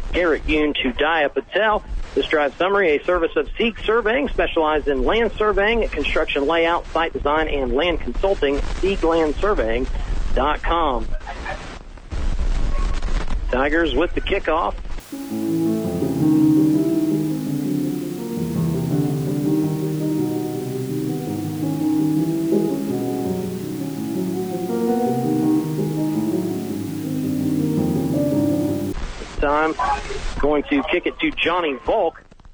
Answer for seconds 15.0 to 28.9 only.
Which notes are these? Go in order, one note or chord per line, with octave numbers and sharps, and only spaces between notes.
C#4
A2
E3
A3
F2
C#3
D#3
D#3
G3
E4
D#3
G#3
C4
D3
F#3
F3
F3
A#3
E2
E2
C3
D3
D3
G3
D#3
D#3
G3
D#4
B2
G3
C3
C3
D#3
B3
G#2
D#3
C#4
D#3
G3
E3
E3
G#3
C#4
B2
G3
F#2
F#2
D#3
C#4
A2
F#3
F#4
F3
A#3
B3
C3
D#3
D#3
D#3
G#3
D#4
A2
F#3
C#4
G#2
D#3
C4
G2
D#3
A#3
F2
C#3
D4
G#2
F3
G2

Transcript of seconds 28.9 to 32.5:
This time going to kick it to Johnny Volk.